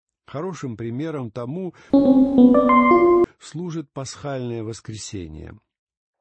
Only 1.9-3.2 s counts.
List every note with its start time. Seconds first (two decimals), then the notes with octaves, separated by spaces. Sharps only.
1.93 C#4
2.05 C4
2.38 B3
2.54 D5
2.69 C6
2.91 F4